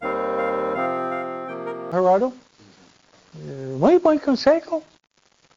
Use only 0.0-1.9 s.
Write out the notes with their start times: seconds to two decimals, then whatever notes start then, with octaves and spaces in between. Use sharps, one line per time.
0.01 D#2 D#3 G3 C4 F5
0.38 F5
0.75 C3 F3 C4 F5
1.11 F5
1.48 C3 F3 A#3 G5
1.66 A#4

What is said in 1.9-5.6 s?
Gerardo? Eh, muy buen consejo.